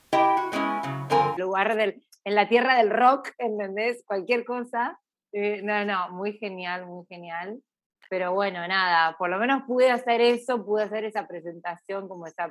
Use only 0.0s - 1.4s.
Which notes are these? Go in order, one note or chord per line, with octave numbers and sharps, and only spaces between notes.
E4 G4 D#5 G5
F#4
F#3 G#3 B3 C#4 E4
C#3 F#3
G2 D3 F3 C4 A#4 G#5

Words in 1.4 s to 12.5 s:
lugar del, en la tierra del rock, ¿entendés? Cualquier cosa. Eh, no, no, muy genial, muy genial. Pero bueno, nada, por lo menos pude hacer eso, pude hacer esa presentación, como esa